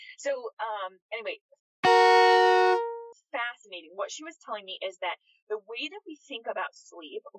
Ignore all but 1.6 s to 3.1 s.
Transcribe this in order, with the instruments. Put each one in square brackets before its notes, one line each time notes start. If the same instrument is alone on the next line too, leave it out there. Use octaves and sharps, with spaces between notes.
[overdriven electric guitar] F#4 [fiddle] A#4